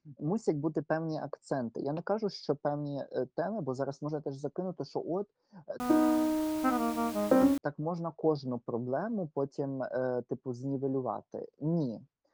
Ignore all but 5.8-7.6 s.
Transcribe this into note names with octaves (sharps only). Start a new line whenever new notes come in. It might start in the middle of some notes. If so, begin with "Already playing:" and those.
Already playing: B3
D#4
C4
B3
A#3
A#3
G#3
G3 C4
C#4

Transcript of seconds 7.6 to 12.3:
так можна кожну проблему потім, е, типу, знівелювати. Ні.